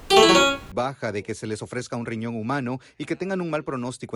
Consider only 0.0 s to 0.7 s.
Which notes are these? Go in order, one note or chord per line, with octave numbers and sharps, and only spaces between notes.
G4
A3
E4
F#3
C#4